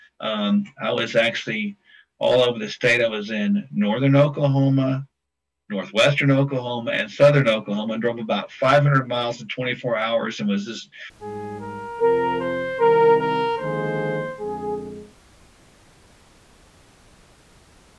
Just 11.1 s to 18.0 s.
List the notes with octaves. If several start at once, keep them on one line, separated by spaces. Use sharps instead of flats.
G#2 G3 G#4
A#4
F2 C3 F3 A#4
C5
C2 C3 D#3 A#4
A#4
D#2 D3 F3 G#3 C5
F2 D3 G#3 G#4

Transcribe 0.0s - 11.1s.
um, I was actually all over the state. I was in northern Oklahoma, northwestern Oklahoma, and southern Oklahoma. and drove about 500 miles in 24 hours, and was just.